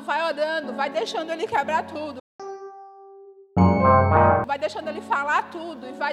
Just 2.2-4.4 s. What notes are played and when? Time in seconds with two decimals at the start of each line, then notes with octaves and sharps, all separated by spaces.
2.40 G4
3.57 F#2 A#2 G#3 C#7
3.80 C3 C5
4.11 A#2 D#3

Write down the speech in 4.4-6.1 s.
vai deixando ele falar tudo e vai